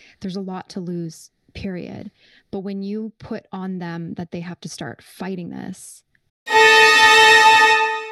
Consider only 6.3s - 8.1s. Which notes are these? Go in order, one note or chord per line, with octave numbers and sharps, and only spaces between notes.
A4 A5 D#6 A#6